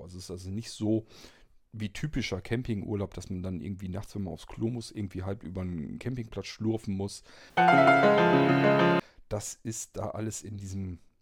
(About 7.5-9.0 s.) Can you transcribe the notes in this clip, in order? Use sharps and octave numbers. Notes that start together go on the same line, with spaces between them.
F3 F#5
C#3 F5
E5
C#3 F5
G#3
F3
C#3
C#3
G#3
F3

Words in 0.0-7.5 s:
Also es ist also nicht so wie typischer Campingurlaub, dass man dann irgendwie nachts, wenn man aufs Klo muss, irgendwie halb über einen Campingplatz schlurfen muss.